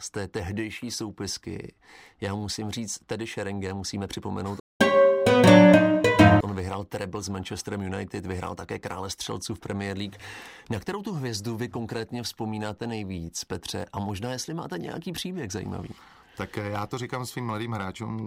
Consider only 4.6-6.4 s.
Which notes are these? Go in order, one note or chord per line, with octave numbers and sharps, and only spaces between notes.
G4 C#5
B3
F#3 D4
D#4
B4
F2 G#2 D#4